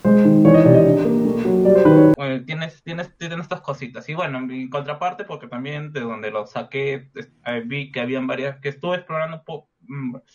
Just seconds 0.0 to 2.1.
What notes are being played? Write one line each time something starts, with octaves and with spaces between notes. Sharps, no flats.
G#3 C5
D#3
E3 C#5
D#5
C3 D5
D#5
D4
A#3
A3
F#3
G3 D5
C5
D#3 B4
C#5